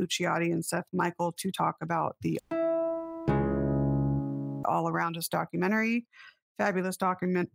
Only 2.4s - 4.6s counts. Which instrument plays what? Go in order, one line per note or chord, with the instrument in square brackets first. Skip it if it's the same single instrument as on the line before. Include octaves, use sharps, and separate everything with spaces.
[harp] E4
[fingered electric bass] C#2 [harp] C#3 G#3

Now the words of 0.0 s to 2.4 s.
Luciotti and Seth Michael to talk about the